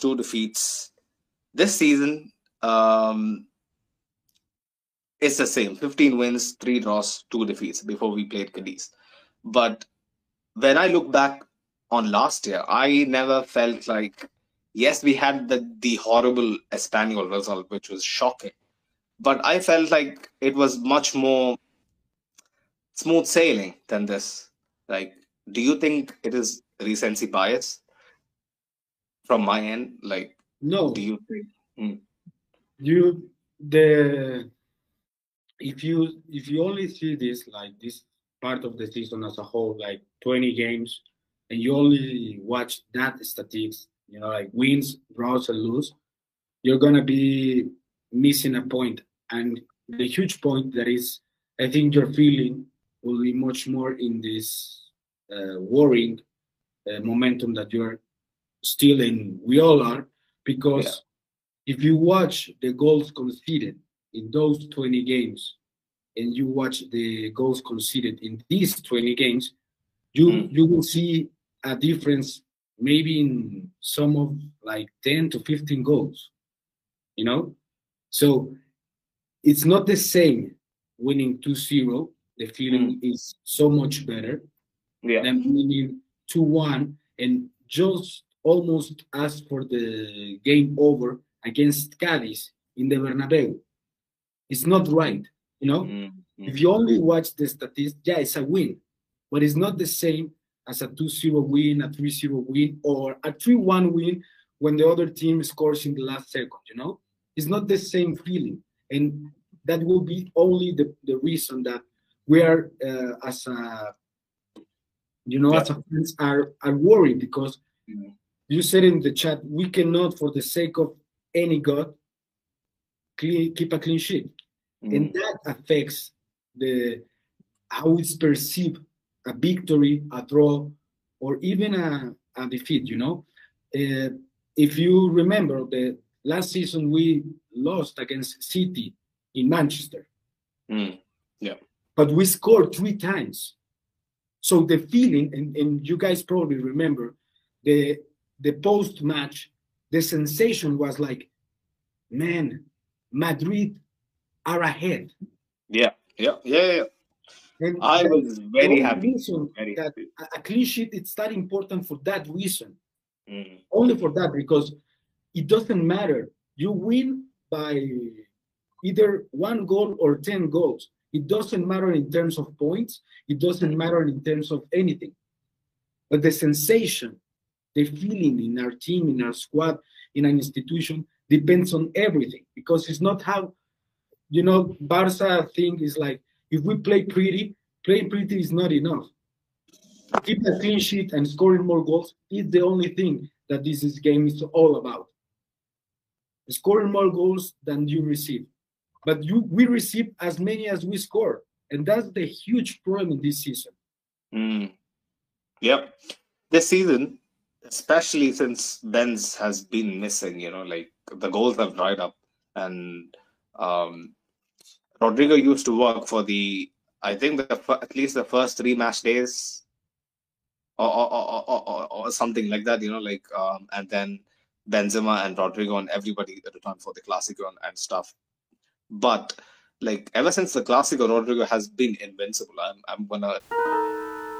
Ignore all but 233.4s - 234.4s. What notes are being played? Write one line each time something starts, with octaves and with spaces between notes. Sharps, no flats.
A#4
B4
D#4
A4